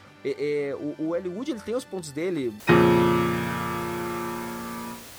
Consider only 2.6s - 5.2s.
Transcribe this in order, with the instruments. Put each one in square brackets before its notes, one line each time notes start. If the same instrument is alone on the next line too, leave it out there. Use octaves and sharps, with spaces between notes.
[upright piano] F2 A#2 C#3 A#6 D#7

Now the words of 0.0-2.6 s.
É- é, o, o Elwood ele tem os pontos dele,